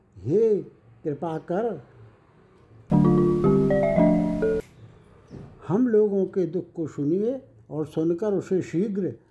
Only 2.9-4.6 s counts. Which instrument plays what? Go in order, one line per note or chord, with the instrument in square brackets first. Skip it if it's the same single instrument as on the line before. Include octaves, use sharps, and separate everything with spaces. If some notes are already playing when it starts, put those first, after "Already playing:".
[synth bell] D3 F#3 A3 D4
F4
F4
D3 G3 C4 G4
D5
E5
F3 A3 D4 D#5
A4